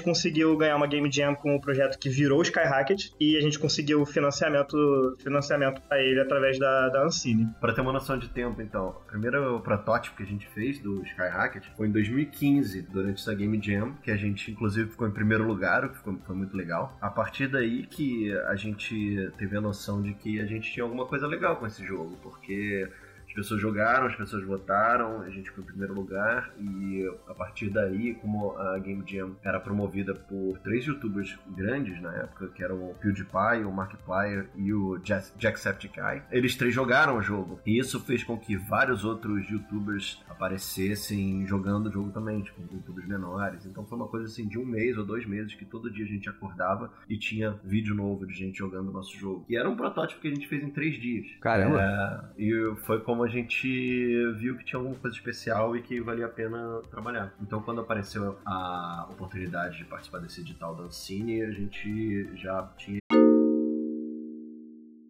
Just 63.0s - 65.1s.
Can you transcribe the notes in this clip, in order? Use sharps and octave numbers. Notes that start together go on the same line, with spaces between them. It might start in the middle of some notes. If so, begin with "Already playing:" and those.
A#3 D#4 F#4 A4 C5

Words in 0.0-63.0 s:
conseguiu ganhar uma Game Jam com o projeto que virou o Skyrocket e a gente conseguiu financiamento, financiamento para ele através da, da Ancine. Para ter uma noção de tempo, então, o primeiro protótipo que a gente fez do Skyrocket foi em 2015 15 durante essa Game Jam, que a gente inclusive ficou em primeiro lugar, o que foi, foi muito legal. A partir daí que a gente teve a noção de que a gente tinha alguma coisa legal com esse jogo, porque pessoas jogaram, as pessoas votaram, a gente foi em primeiro lugar e a partir daí, como a Game Jam era promovida por três youtubers grandes na época, que eram o PewDiePie, o Markiplier e o Jacksepticeye, eles três jogaram o jogo. E isso fez com que vários outros youtubers aparecessem jogando o jogo também, tipo, youtubers menores. Então foi uma coisa assim de um mês ou dois meses que todo dia a gente acordava e tinha vídeo novo de gente jogando o nosso jogo. E era um protótipo que a gente fez em três dias. Caramba! É, e foi como a gente viu que tinha alguma coisa especial e que valia a pena trabalhar. Então, quando apareceu a oportunidade de participar desse edital da Ancine, a gente já tinha